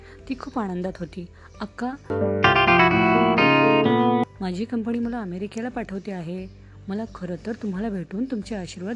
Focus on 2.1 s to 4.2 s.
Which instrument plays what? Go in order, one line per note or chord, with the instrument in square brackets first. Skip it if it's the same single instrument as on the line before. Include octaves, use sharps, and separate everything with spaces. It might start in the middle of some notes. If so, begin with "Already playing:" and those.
Already playing: [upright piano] G2 A3
G3
[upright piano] C2 [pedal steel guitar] F4 G4
[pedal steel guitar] F4 G4
[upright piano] F3 [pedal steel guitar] F4 G4
[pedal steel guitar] E4 F#4
[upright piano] A2 [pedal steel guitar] E4 F#4
[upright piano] A#3
[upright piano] C#3 [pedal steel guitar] D#4 F4
[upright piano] A3
[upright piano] A#2 [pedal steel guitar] B3